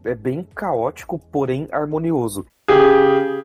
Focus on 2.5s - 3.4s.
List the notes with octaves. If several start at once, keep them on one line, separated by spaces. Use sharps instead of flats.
C#3 G4 G#4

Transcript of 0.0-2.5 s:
É bem caótico, porém harmonioso.